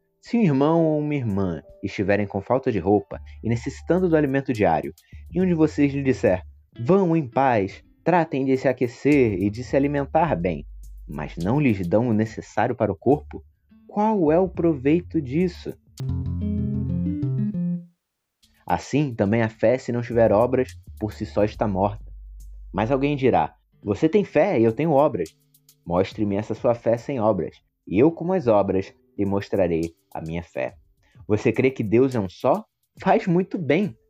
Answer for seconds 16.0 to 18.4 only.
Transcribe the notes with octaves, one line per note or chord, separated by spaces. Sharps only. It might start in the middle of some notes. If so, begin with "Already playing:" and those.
Already playing: C3
F2
F2
G#3
C3
F2
F3
D4
C3
G#3
F3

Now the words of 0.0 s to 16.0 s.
Se um irmão ou uma irmã estiverem com falta de roupa e necessitando do alimento diário, e um de vocês lhe disser: Vão em paz, tratem de se aquecer e de se alimentar bem, mas não lhes dão o necessário para o corpo, qual é o proveito disso?